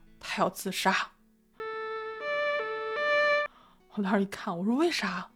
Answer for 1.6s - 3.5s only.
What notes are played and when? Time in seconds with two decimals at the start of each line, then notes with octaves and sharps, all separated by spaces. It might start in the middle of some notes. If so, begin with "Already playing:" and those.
Already playing: A4
2.23 D5
2.60 A4
2.96 D5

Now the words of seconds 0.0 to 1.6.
他要自杀。